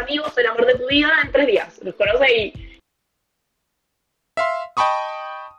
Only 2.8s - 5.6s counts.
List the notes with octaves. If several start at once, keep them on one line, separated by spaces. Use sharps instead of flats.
E5 F5 C6
D#5 G5 A5 B5 C#6 D#6